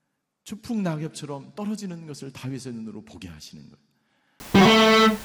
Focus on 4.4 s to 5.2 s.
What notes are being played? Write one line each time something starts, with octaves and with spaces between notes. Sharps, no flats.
G3
F#4
A3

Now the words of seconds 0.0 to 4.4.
추풍 낙엽처럼 떨어지는 것을 다윗의 눈으로 보게 하시는 거예요.